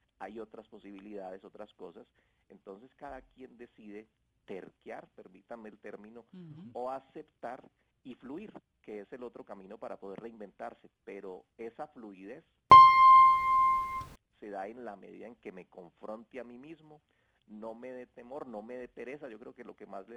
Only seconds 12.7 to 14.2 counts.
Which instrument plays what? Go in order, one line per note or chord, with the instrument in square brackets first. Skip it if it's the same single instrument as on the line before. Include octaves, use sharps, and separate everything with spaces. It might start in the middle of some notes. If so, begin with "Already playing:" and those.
[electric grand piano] C6